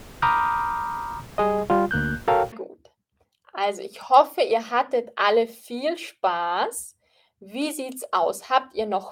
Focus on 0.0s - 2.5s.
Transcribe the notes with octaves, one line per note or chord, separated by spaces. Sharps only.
A#5 B5 D6 D#6 F6 G6
G3 G#4 D#5
G3 F4
D2 A#3 F#6 G6
F#4 A4 A#4 C#5 F5 G5